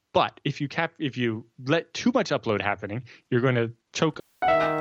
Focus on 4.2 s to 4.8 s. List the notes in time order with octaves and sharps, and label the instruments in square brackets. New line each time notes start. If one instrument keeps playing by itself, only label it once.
[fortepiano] F#5
[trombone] D#3 [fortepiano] E5